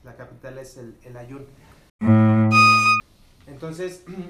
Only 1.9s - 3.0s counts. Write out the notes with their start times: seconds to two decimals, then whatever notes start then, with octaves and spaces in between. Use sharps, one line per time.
2.01 A2
2.53 D#6